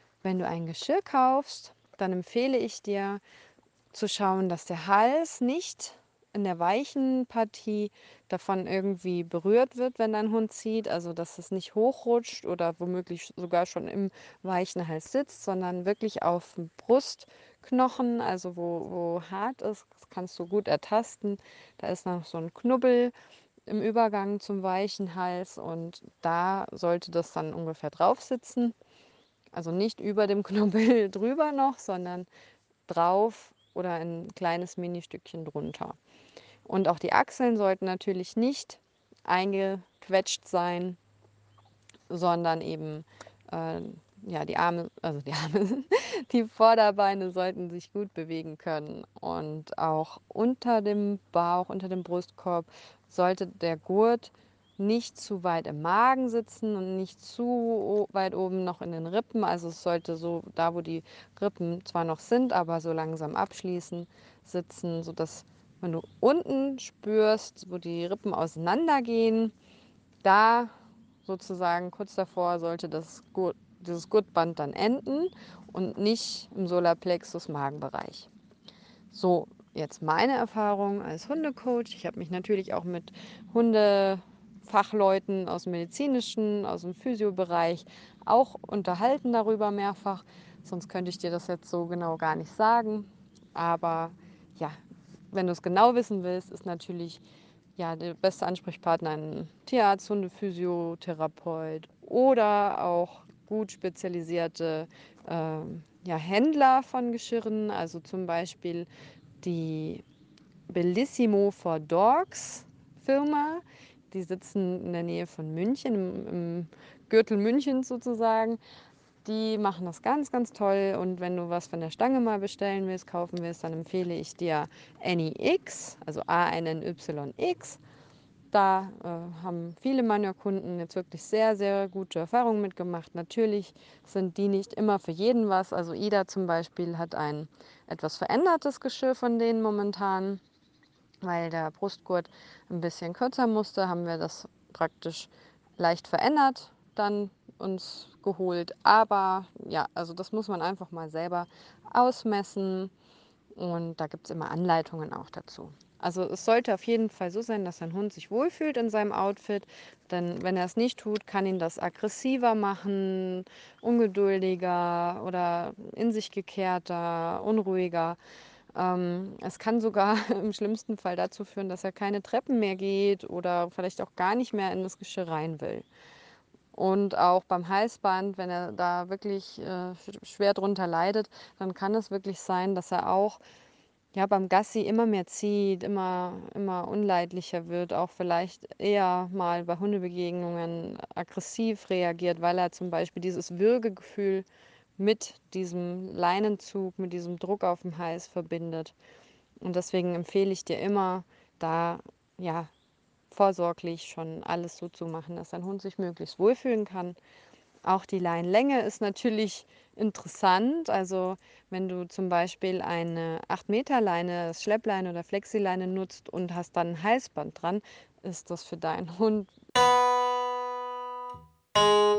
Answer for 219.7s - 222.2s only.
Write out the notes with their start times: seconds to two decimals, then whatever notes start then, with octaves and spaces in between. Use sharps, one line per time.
219.76 B3
221.76 G#3